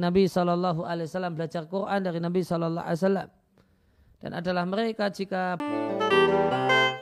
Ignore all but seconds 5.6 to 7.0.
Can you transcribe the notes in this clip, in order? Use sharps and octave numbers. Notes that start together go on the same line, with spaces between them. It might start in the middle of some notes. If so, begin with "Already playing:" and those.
Already playing: D4
A2
G3
A4
E2 G4
G3
C3
A3 C5